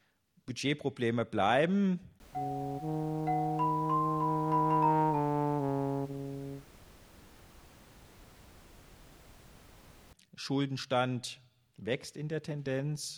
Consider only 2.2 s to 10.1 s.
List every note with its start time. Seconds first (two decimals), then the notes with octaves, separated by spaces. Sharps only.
2.34 C#3 F#5
2.81 D#3
3.27 F#5
3.59 B5
3.89 C6
4.20 B5
4.52 B5
4.71 B5
4.82 A#5
5.13 D3 A5
5.60 C#3
6.07 C#3